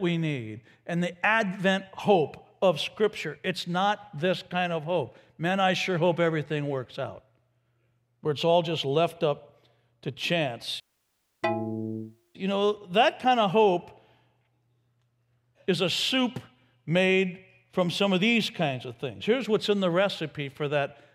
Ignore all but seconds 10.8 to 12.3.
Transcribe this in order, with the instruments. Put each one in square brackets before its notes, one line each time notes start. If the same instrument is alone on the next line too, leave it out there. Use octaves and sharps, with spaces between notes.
[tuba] A2 [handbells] F4 E5 G#5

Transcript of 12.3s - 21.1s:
You know, that kind of hope is a soup made from some of these kinds of things. Here's what's in the recipe for that